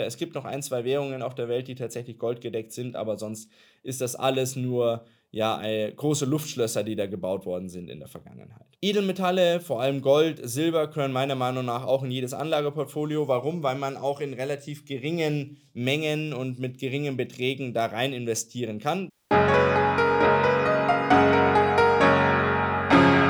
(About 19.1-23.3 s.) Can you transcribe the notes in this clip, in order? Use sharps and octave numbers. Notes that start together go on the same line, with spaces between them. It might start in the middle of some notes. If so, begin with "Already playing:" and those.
F#1 F#2 C#3 G#3 G#4
C#5
B4
G#4
A#4
F#1 F#2 C#3 G#3 A#4
B4
D#5
F5
F#1 F#2 C#3 G#3 F#5
A#4
G#4
A#4
F#1 F#2 C#3 G#3 C#5
G#1 F#2 C#3 F3